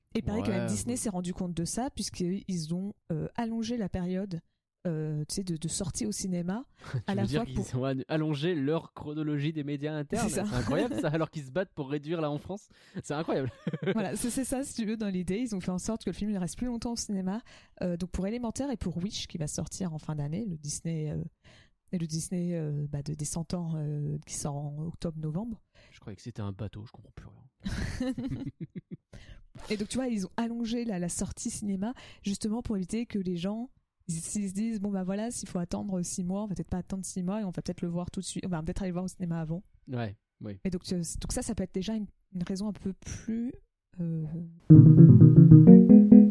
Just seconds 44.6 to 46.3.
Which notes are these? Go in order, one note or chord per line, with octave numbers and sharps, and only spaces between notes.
D#3
A#2 C#3
B2 D#3
C#3 E3
G#2 B2
B2 D#3
C#3 E3
B2 D#3
F#3 A#3
G#3 B3
G#3 B3